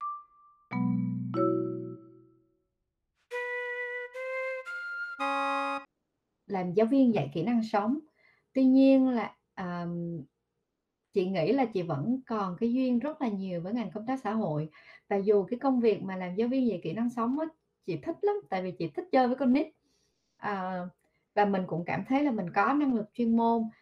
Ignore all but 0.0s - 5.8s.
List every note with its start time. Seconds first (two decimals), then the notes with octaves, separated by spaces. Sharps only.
0.01 D6
0.71 B2 F#3 G#3 B3
1.34 E4 F#4 C#5 E6
3.32 B4
4.14 C5
4.66 F6
5.20 C#4 C6 D#6